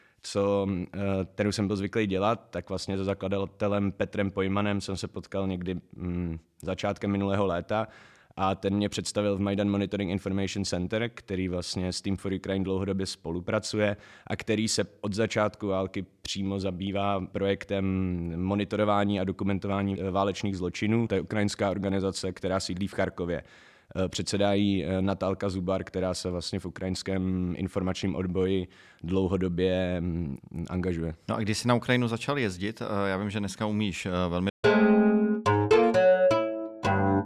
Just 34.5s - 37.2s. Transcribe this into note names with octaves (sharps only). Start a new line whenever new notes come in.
G#3 A3 C4
G#2
A#3 F4 A4
F#3
E4
D2 G2